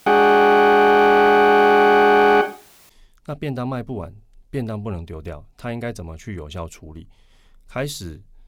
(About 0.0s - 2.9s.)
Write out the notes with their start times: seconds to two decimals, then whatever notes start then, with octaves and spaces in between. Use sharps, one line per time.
0.06 G#3 D4 F#4 G#4 F#5 G5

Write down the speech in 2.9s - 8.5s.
那便当卖不完，便当不能丢掉，它应该怎么去有效处理？开始